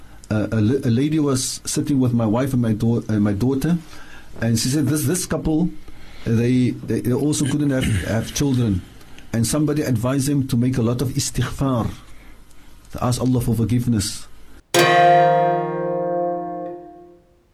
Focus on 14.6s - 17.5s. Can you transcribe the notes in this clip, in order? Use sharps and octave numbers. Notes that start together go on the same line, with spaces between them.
D#3 F3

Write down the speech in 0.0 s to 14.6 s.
uh, a, a, lady was sitting with my wife and my, and my daughter, and she said, this, this couple, they, they also couldn't have, have children. And somebody advised them to make a lot of istighfar, to ask Allah for forgiveness.